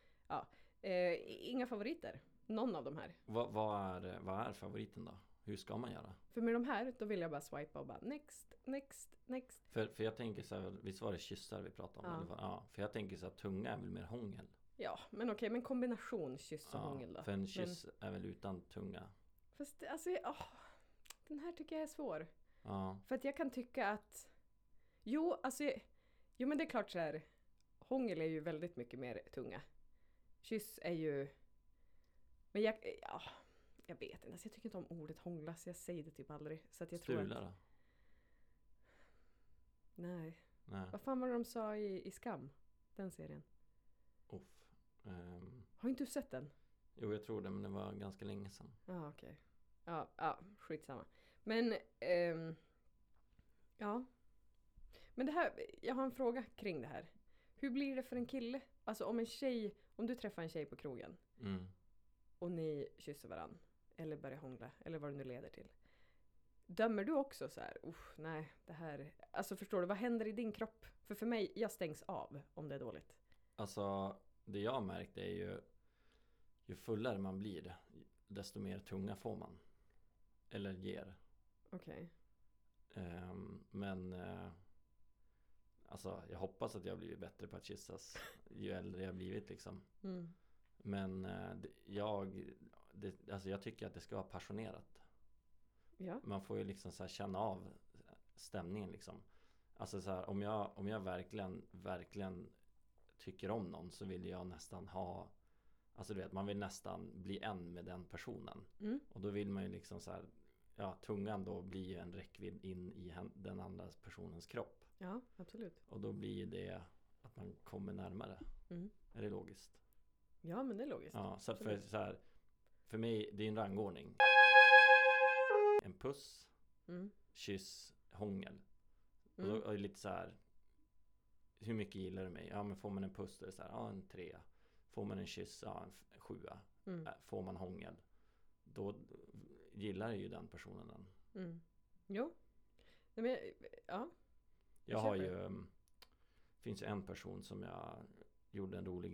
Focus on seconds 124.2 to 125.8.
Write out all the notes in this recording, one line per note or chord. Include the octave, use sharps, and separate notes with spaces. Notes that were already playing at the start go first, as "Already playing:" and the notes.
Already playing: C5 G#5
G#4